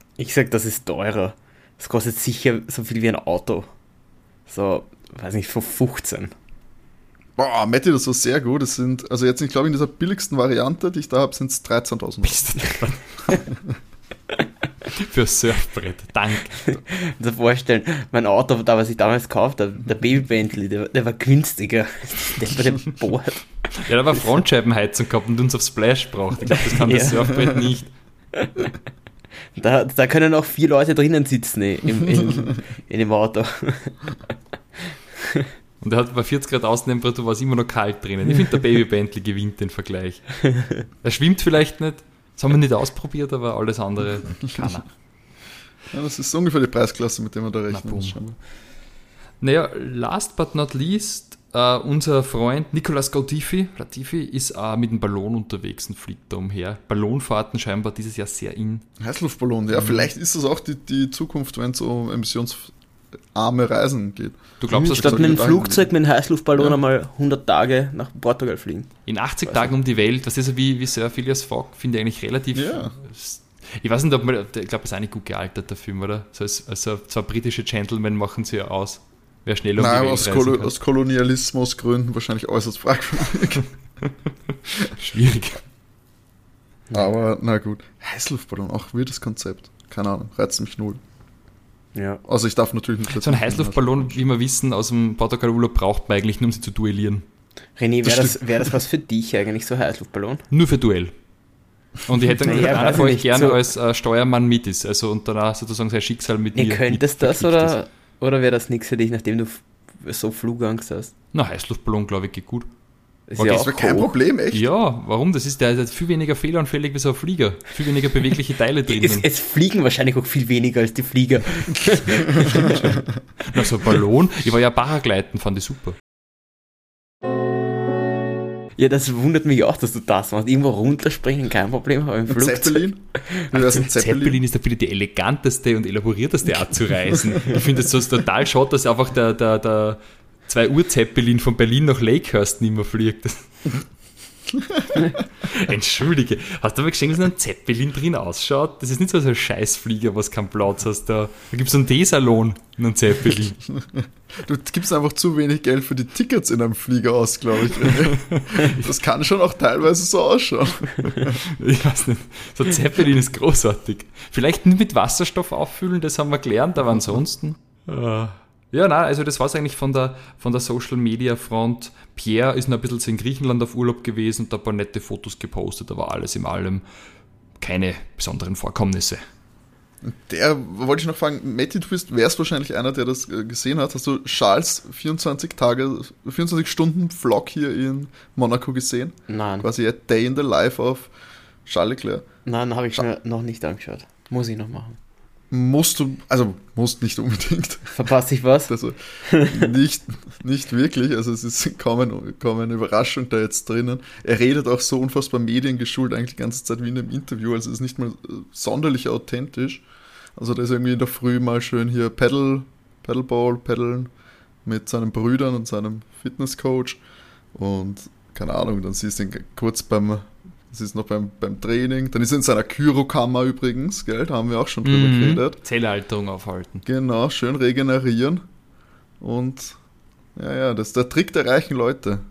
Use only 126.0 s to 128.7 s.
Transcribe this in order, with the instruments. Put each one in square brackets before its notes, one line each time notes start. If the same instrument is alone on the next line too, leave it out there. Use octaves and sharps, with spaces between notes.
[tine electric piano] B2 [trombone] A3 [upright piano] C4 [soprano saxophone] F#4
[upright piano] C#4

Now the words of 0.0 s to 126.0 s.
Ich sag, das ist teurer. Das kostet sicher so viel wie ein Auto. So, weiß nicht, von 15. Boah, Matti, das war sehr gut. Das sind, also jetzt, ich glaube, in dieser billigsten Variante, die ich da habe, sind es 13.000 Euro. Für Surfbrett. Danke. Also vorstellen, mein Auto, da was ich damals gekauft habe, der Baby Bentley, der, der war günstiger. Der bei dem Board. Ja, da war Frontscheibenheizung gehabt und uns auf Splash braucht. Ich glaube, das kann das Ja. Surfbrett nicht. Da, da können auch vier Leute drinnen sitzen eh, im, in, in dem Auto. Und er hat bei 40 Grad Außentemperatur war es immer noch kalt drinnen. Ich finde, der Baby Bentley gewinnt den Vergleich. Er schwimmt vielleicht nicht. Das haben wir nicht ausprobiert, aber alles andere kann er. Ja, das ist ungefähr die Preisklasse, mit der man da rechnen scheinbar. Naja, last but not least, äh, unser Freund Nicolas Gautifi, Latifi, ist äh, mit dem Ballon unterwegs und fliegt da umher. Ballonfahrten scheinbar dieses Jahr sehr in. Heißluftballon, Mhm. ja, vielleicht ist das auch die, die Zukunft, wenn es um emissionsarme Reisen geht. Du glaubst, dass Statt mit einem Flugzeug mit einem Heißluftballon Ja. einmal 100 Tage nach Portugal fliegen. in 80 Tagen um die Welt, das ist so wie, wie Sir Phileas Fogg, finde ich eigentlich relativ. Ja. Ich weiß nicht, ob man, ich glaube, das ist nicht gut gealtert, der Film, oder? So als, also zwei britische Gentlemen machen sie ja aus. Wer schneller um Nein, die Welt aus, Kolo kann. aus Kolonialismusgründen wahrscheinlich äußerst fragwürdig. Schwierig. Aber na gut. Heißluftballon, auch weirdes Konzept. Keine Ahnung, reizt mich null. Ja. Also ich darf natürlich nicht So ein Heißluftballon, wie wir wissen, aus dem Portugal-Urlaub braucht man eigentlich nur, um sie zu duellieren. René, wäre das, wär das was für dich eigentlich, so Heißluftballon? Nur für Duell. Und ich hätte dann Naja, einer von euch gerne so- als äh, Steuermann mit ist, also und danach sozusagen sein Schicksal mit Ihr mir. könntest mit das verquickt ist. Oder, wäre das nichts für dich, nachdem du so Flugangst hast. Na, Heißluftballon, glaube ich, geht gut. Ist Okay, ja Das auch wäre kein hoch. Problem, echt? Ja, warum? Das ist der, ist viel weniger fehleranfällig wie so ein Flieger. Viel weniger bewegliche Teile Es, drinnen. es fliegen wahrscheinlich auch viel weniger als die Flieger. Na, so ein Ballon. Ich war ja Paragleiten, fand ich super.